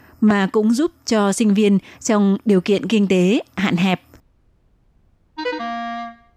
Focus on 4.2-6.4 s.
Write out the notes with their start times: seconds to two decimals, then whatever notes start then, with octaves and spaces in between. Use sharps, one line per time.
5.38 D#4
5.45 B4
5.52 D#4
5.59 A#3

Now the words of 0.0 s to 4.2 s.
mà cũng giúp cho sinh viên trong điều kiện kinh tế hạn hẹp